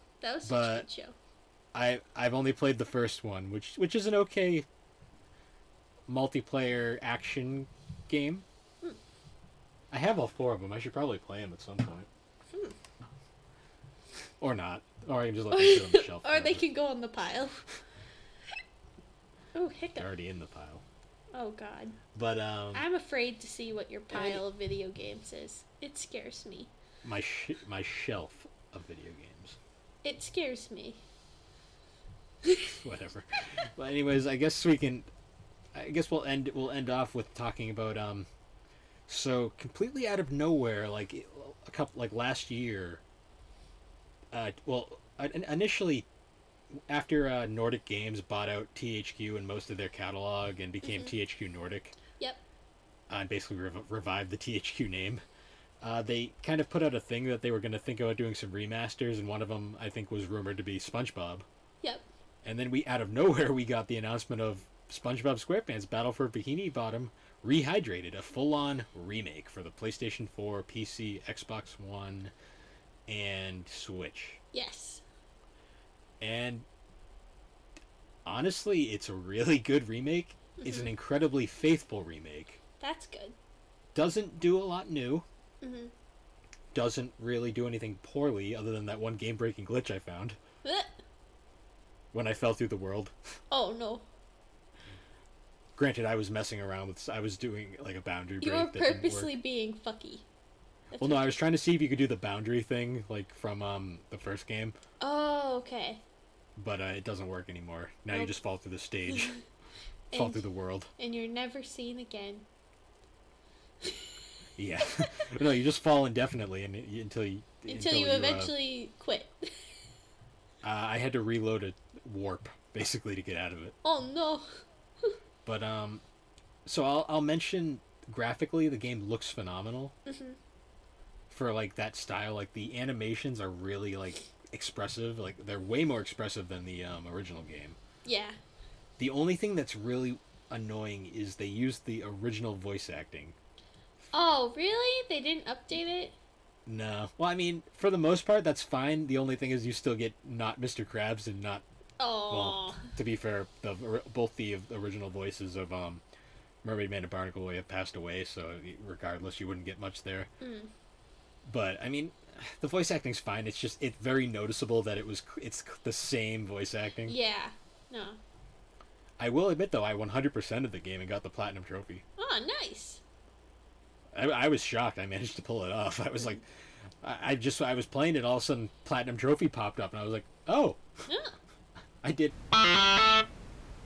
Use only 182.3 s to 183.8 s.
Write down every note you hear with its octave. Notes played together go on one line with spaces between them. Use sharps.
A3
F3
G3
A3